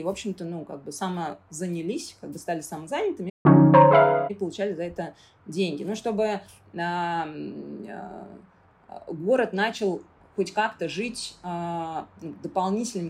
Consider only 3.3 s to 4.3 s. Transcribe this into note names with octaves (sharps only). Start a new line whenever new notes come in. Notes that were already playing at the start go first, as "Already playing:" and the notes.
D3 F3 F#3 C#4 D#4
C5 C#5 A#5
G#4 B4 E5 F5